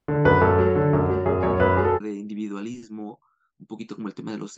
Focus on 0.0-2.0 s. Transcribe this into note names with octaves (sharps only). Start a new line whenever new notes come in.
D3
F#2 B4
F#2 A4
F#3
D3
F#2
F#3
F#2 G#4
F#2 C#5
F#2 B4
F#3 G#4
A4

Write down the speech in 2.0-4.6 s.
de individualismo, un poquito como el tema de los